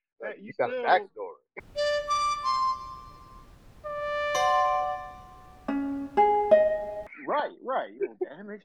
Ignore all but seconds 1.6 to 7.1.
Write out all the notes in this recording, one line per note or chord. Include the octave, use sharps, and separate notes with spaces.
D5
D6
C6
D5
C5 F#5
C#4
G#4
D#5